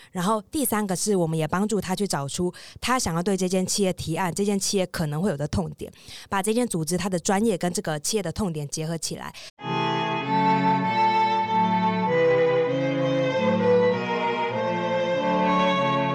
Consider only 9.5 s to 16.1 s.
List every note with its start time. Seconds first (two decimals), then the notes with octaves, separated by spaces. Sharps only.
9.60 C3 E3 A3 G#4
10.22 C#3 F#3 A3 A4
10.83 A#2 G3 A4
11.44 A2 F#3 A3 A4
12.06 C3 E3 G#3 B4
12.68 C#3 E3 G#3 C5
12.99 C5
13.30 A2 F#3 A3
13.60 B4
13.90 B2 G#3 A#4
14.52 A#2 F3 A3 C5
15.13 D3 F#3 A3
15.45 C#5
15.75 C#3 F3 A3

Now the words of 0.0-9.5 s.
然后第三个是，我们也帮助他去找出他想要对这间企业提案，这间企业可能会有的痛点，把这间组织他的专业跟这个企业的痛点结合起来，